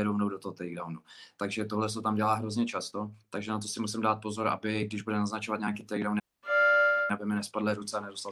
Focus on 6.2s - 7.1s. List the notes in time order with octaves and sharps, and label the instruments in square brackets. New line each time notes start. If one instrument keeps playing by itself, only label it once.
[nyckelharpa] D5 F5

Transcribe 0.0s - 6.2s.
rovnou do toho takedownu. Takže tohle se tam dělá hrozně často, takže na to si musím dát pozor, aby když bude naznačovat nějaký takedown,